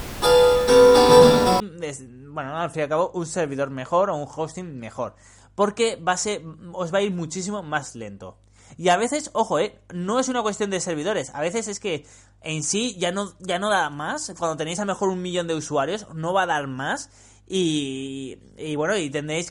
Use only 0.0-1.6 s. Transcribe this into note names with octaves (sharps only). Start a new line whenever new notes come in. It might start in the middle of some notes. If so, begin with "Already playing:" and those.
E4 G#4 B4 D5 F5 A5
A3 B3 C4 G4 A#4
B3 C4 D4 D#4 G4 G#4
E2 B3 D4 E4 A4 G5
G3 G#3 A#3 D4 E4
F#3 E4 F#4